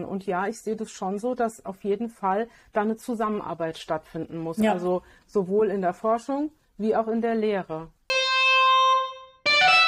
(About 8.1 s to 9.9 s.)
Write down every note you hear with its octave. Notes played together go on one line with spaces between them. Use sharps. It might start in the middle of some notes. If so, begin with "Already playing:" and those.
Already playing: C5
D5
F#5
E5